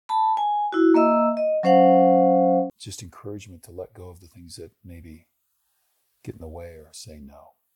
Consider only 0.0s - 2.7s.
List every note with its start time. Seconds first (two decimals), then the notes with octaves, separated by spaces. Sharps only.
0.09 A5 B5
0.37 G#5
0.72 E4 F#4
0.94 A#3 D#5 E5 E6
1.37 D#5
1.63 F#3 C#4 C5 F5 F#5